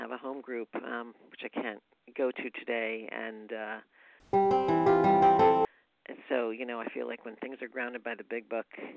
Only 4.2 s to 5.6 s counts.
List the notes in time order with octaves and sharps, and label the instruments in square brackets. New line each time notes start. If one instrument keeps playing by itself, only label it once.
[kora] G3 [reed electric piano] G4
[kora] C4
E3
[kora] F4 [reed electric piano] G4
[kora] G3
C4
[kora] C4 [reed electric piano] A4